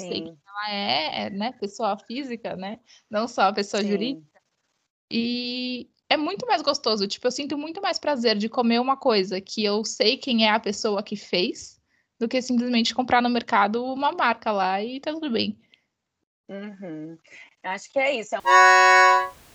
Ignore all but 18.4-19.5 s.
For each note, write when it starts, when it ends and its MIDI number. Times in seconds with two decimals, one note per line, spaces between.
18.47 19.25 66
18.47 19.25 73
18.47 19.25 83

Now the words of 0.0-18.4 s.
sei que ela é, é, né, pessoa física, né? Não só pessoa Sim. jurídica. E é muito mais gostoso. Tipo, eu sinto muito mais prazer de comer uma coisa que eu sei quem é a pessoa que fez, do que simplesmente comprar no mercado uma marca lá e tá tudo bem. Uhum. Acho que é isso, é